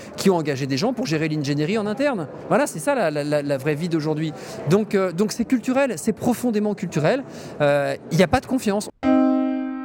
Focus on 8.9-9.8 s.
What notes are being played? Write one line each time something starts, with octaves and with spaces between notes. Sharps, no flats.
C4 D#4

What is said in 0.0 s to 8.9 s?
qui ont engagé des gens pour gérer l'ingénierie en interne. Voilà, c'est ça la, la- la- la vraie vie d'aujourd'hui. Donc euh, donc c'est culturel, c'est profondément culturel. Il n'y a pas de confiance.